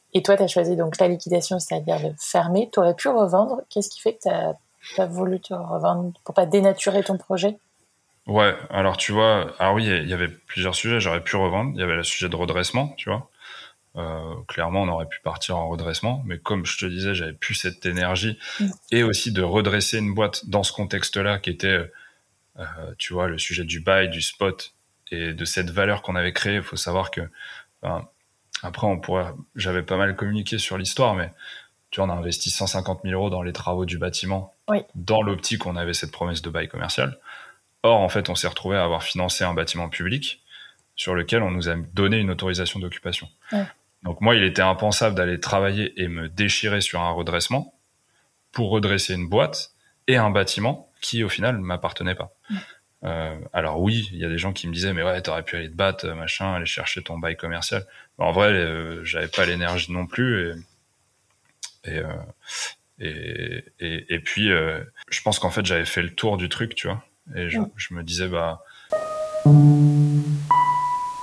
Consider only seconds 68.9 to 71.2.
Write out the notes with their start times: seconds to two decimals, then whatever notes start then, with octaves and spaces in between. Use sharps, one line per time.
68.92 D#5
69.46 D3
70.51 B5